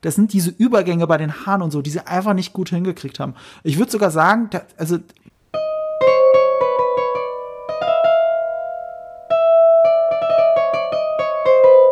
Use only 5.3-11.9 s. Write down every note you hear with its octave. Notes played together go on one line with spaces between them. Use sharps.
D#5
C5
C#5
C#5
B4
B4
C#5
D5
D#5
F5
E5
F5
E5
D5
D5
E5
D#5
D5
C#5
D5
D#5
C#5
C5
B4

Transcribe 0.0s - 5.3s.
das sind diese Übergänge bei den Haaren und so, die sie einfach nicht gut hingekriegt haben. Ich würde sogar sagen, da, also